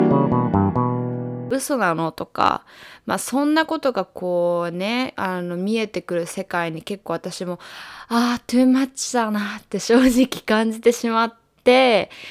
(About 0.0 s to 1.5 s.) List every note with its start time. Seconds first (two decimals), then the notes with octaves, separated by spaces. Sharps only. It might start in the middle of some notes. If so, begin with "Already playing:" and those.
Already playing: E3 G3 A#3 D4 F#4
0.11 C#3
0.32 B2
0.54 G2
0.76 B2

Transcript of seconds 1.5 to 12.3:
嘘なの？とか、まあそんなことがこうね、あの見えてくる世界に結構私も、ああ、トゥーマッチだなって正直感じてしまって、